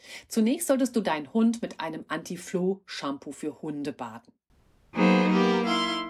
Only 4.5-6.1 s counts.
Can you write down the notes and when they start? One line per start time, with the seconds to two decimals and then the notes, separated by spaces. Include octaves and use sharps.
4.94 F#3 A#3 B3 D#4 G#4 C5
5.31 A#3 B3 G4 A#4
5.64 D#4 E4 F5 C6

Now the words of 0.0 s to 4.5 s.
Zunächst solltest du deinen Hund mit einem Anti-Floh-Shampoo für Hunde baden.